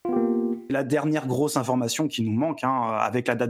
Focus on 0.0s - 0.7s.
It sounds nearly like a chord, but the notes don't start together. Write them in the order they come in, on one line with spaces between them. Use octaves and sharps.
F4 B3 G4 A#3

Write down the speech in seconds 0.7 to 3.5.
la dernière grosse information qui nous manque avec la date